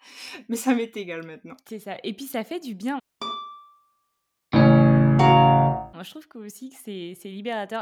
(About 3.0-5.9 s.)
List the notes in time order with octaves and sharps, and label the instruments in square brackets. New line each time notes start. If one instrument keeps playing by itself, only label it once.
[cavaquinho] D6
[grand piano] A1 [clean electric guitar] C#3 C#4
[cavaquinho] F#4 A#4 F5